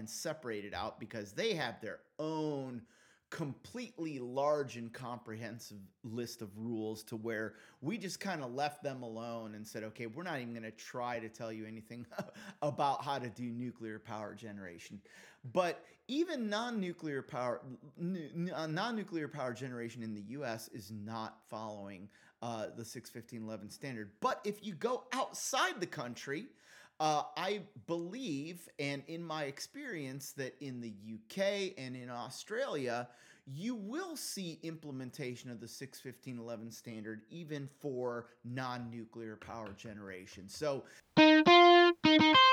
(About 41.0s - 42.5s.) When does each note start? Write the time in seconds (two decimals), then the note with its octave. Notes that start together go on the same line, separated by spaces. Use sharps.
41.19 D#4
41.48 F4
42.05 D#4
42.20 D#4
42.35 C5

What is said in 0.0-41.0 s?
and separated out because they have their own completely large and comprehensive list of rules to where we just kind of left them alone and said, okay, we're not even going to try to tell you anything about how to do nuclear power generation. But even non-nuclear power, uh, non-nuclear power generation in the U.S. is not following uh, the 61511 standard. But if you go outside the country, uh, I believe, and in my experience, that in the UK and in Australia, you will see implementation of the 61511 standard even for non nuclear power generation. So